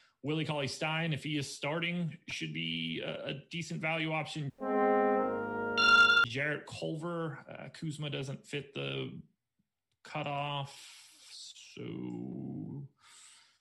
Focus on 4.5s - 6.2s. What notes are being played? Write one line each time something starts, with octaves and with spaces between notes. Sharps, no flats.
G#3 B3 C4
G#1 A#3 A#4
F6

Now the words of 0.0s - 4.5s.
Willie Cauley Stein, if he is starting, should be a, a decent value option.